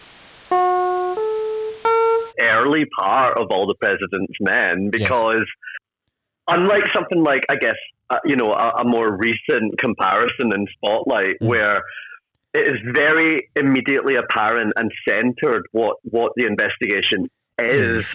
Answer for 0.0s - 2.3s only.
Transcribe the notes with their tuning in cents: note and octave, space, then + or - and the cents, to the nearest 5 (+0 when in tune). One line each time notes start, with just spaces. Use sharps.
F#4 -35
A4 -20
A#4 -45